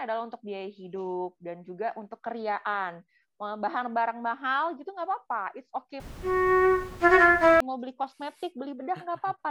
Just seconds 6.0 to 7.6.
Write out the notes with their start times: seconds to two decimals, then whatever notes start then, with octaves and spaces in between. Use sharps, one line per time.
6.22 F#4
7.01 F4
7.09 F#4
7.19 F4
7.40 E4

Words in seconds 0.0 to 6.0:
adalah untuk biaya hidup dan juga untuk keriaan bahan barang mahal gitu nggak apa-apa. It's okay